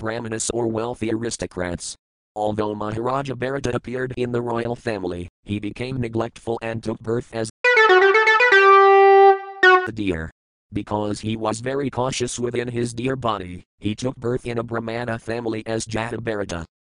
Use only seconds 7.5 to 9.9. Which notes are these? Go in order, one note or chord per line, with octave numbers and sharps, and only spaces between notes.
B4
A4
F#4
G4
A4
A4
B4
G4
F#4